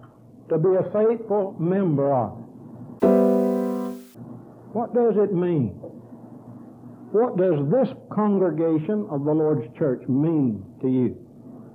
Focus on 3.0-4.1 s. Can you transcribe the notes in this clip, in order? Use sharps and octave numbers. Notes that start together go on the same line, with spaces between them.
G3 B3 G4 C5 E5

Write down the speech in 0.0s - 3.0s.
to be a faithful member of it?